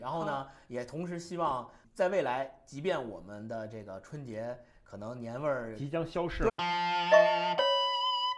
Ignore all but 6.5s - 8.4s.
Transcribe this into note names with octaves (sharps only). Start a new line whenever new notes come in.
F3
D#5 E5 C#6
C#5 B5